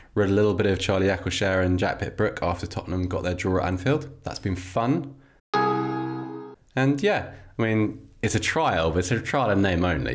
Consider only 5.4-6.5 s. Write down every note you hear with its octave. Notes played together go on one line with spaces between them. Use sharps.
C2 G#4